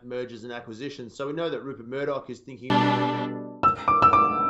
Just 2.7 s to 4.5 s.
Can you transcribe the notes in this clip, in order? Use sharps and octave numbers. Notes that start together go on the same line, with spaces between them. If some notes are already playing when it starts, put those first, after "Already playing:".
Already playing: B2 G3 D4 A4
E6
D6
E6
D6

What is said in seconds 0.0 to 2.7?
mergers and acquisitions. So we know that Rupert Murdoch is thinking